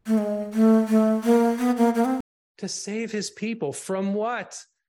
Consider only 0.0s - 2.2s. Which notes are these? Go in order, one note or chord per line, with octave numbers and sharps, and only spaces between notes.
A3
G#3
A3
A3
A#3
B3
A#3
A#3
C4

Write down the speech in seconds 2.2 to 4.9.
To save his people from what?